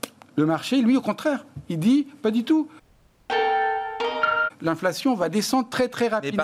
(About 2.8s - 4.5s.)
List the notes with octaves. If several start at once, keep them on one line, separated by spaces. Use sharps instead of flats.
A4 A#4 G5
A#4 D#5
F6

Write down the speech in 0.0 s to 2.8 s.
le marché, lui, au contraire, il dit pas du tout.